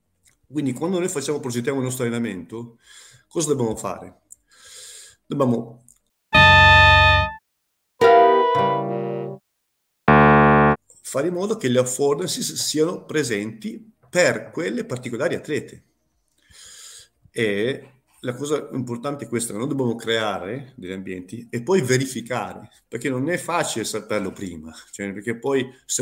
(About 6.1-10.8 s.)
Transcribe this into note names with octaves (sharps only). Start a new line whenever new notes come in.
C#2 F#2 D#5 A5
B3 E4 G4 A#4 B4 F5
C#3 G3
A#2
D2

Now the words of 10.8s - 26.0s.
fare in modo che le affordances siano presenti per quelle particolari atlete. E la cosa importante è questa, che noi dobbiamo creare degli ambienti e poi verificare, perché non è facile saperlo prima, cioè, perché poi se